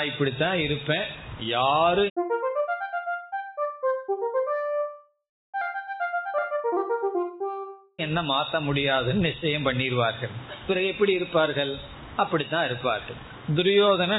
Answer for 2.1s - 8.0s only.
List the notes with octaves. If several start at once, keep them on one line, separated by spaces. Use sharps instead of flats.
F4
A#4
C5
D5
F5
G5
F5
F5
G5
D5
C5
G4
A#4
C5
D5
G5
F5
G5
G5
F5
F5
G5
D5
F5
D5
A#4
F4
G4
A#4
G4
F4
G4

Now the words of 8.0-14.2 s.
என்ன மாற்ற முடியாதுன்னு நிச்சயம் பண்ணிடுவார்கள். பிறகு எப்படி இருப்பார்கள்? அப்படித்தான் இருப்பார்கள். துரியோதன